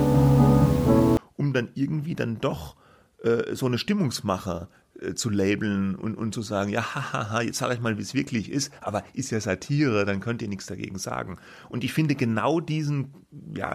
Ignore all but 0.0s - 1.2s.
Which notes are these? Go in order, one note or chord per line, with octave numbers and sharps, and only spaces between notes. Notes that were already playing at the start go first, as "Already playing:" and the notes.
Already playing: C#2 C#3 G#3 B3 D4
C#2
C#3 G#3 B3 D4
E2
B2 A3 C#4 E4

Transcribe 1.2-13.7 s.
um dann irgendwie dann doch äh, so eine Stimmungsmacher äh, zu labeln und, und zu sagen, ja, hahaha, jetzt sage ich mal, wie es wirklich ist, aber ist ja Satire, dann könnt ihr nichts dagegen sagen. Und ich finde, genau diesen ja,